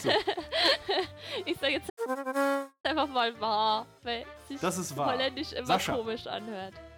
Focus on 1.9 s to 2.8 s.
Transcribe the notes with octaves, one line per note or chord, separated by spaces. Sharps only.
A#4
C4
C#4
C4
C#4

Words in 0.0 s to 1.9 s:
du? Ich sag jetzt